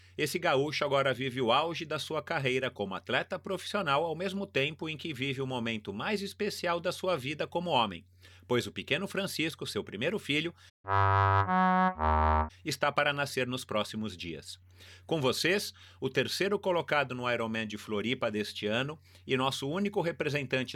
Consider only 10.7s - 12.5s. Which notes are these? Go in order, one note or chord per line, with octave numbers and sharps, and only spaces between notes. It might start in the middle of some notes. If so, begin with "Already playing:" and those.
G2
F#3
D#2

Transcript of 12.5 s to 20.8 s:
está para nascer nos próximos dias. Com vocês, o terceiro colocado no Ironman de Floripa deste ano e nosso único representante